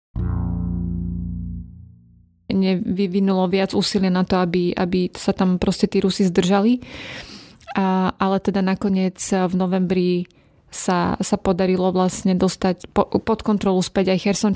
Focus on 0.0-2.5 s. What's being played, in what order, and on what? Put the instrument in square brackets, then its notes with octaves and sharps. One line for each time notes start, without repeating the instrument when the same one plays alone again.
[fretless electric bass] A#1 F2